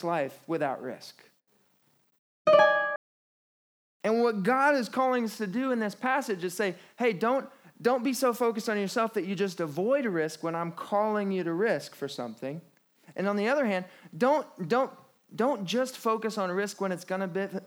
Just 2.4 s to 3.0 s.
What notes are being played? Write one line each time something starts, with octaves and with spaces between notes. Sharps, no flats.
D#5
D5
G#5